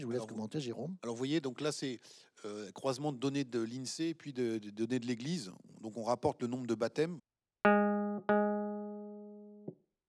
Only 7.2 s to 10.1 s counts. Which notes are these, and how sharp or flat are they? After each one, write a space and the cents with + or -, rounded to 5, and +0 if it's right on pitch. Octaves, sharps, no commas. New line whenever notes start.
G#3 -15
G#3 +0